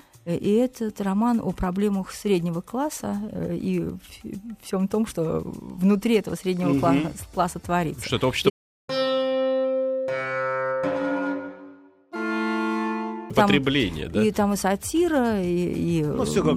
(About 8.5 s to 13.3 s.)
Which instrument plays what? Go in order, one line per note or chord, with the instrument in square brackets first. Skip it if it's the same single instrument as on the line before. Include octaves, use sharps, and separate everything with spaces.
[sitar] C4
C3
F#2
[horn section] A3 E4 F4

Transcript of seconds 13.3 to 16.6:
И там- потребления, да? И там и сатира, и, и Ну, всё как